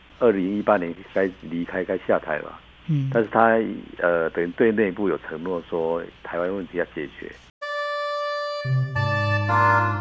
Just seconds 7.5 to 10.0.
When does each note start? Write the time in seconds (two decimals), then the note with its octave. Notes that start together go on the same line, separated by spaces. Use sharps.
7.62 D5
8.65 C3
8.96 G#2 D5 A5
9.49 A#3 D4 F4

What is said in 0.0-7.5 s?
二零一八年该离开该下台了，嗯，但是他呃等于对内部有承诺说台湾问题要解决，